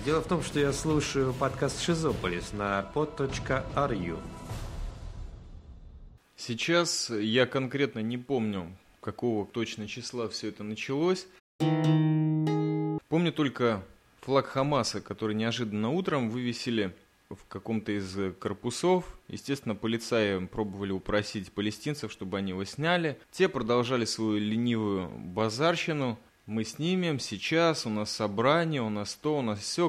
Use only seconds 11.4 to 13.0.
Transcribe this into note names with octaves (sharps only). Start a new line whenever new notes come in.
D#3 E3
D#3
G#4